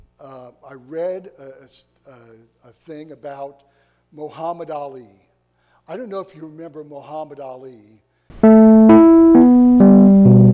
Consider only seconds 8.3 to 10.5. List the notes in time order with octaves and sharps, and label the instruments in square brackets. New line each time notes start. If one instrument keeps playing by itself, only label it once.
[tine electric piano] A3
E4
B3
G3
B2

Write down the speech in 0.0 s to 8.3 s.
uh, I read a, a, a, thing about Muhammad Ali. I don't know if you remember Muhammad Ali,